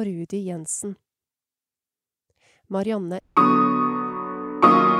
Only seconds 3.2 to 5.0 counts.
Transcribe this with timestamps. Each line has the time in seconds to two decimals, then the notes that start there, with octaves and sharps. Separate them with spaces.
3.37 D3 F#3 B3 C#6 D#6
4.62 D#3 F#3 A#3 C#4 F4 C#6 D#6